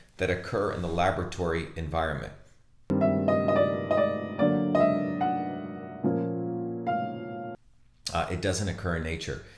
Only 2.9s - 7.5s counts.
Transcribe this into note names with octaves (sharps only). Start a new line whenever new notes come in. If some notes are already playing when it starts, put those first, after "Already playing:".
Already playing: G2 D#3 G3 C4
E5
D#5
D#5
D5
D#5
D5
D3 F#3 A#3 D5
D#5
E5
F#5
A#2 F3 A#3 C#4
F5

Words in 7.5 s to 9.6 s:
Uh, it doesn't occur in nature.